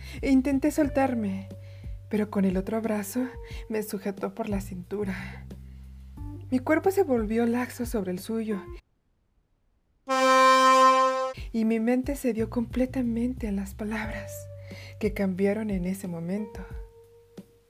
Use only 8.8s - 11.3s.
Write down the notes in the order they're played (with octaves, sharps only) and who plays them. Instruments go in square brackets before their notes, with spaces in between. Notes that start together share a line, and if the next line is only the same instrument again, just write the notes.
[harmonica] C4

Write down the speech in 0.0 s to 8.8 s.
e intenté soltarme, pero con el otro brazo me sujetó por la cintura. Mi cuerpo se volvió laxo sobre el suyo